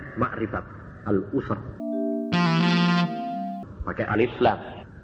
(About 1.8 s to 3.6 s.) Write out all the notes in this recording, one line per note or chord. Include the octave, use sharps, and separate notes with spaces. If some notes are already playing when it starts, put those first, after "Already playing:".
Already playing: A#3 D4 E5
G4
A#3
F3 E4
E3
A3
F3
A#4
F5
C4
G3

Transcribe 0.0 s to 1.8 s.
ma'rifat. Al-usr